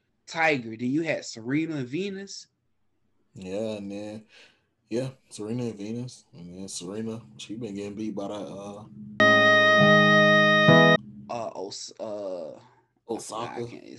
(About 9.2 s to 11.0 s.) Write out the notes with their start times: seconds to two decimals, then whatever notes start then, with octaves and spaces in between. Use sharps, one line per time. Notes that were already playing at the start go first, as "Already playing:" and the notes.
Already playing: A2 G#3 C#4 D#5
9.77 G#2 D#3 G#3
10.68 E3 G#3 B3 E4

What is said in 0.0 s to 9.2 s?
Tiger, then you had Serena and Venus. Yeah, and then yeah, Serena and Venus. And then Serena, she been getting beat by that uh